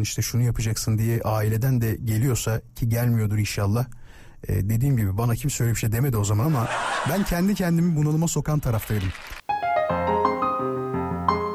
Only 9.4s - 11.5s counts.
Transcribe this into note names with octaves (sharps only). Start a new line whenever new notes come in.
G#5
F5
D#5
F2 C5
G#3 A#5
C4 C6
C4 D#6
C3
C3
F2
F2
G#3 C6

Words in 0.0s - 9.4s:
işte şunu yapacaksın diye aileden de geliyorsa ki gelmiyordur inşallah. E, dediğim gibi bana kimse öyle bir şey demedi o zaman ama ben kendi kendimi bunalıma sokan taraftaydım.